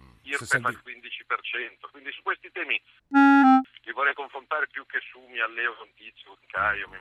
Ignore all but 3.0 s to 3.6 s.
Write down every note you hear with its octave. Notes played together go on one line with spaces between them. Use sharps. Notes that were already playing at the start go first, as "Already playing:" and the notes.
C#4
C4